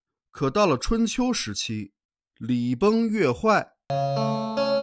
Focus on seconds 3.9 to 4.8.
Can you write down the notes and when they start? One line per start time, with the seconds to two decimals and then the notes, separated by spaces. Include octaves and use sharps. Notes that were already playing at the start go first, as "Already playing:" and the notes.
Already playing: C#3
4.17 A3
4.57 C#4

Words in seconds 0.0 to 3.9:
可到了春秋时期，礼崩乐坏，